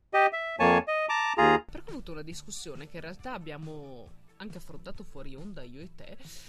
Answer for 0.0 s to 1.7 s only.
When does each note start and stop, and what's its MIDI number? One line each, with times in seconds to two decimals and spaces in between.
0.14 0.26 67
0.14 0.26 75
0.33 0.56 76
0.59 0.78 41
0.59 0.78 58
0.59 0.78 73
0.59 0.78 80
0.59 0.78 81
0.88 1.06 75
1.09 1.33 81
1.09 1.33 82
1.09 1.33 86
1.38 1.55 39
1.38 1.55 65
1.38 1.55 68
1.38 1.55 82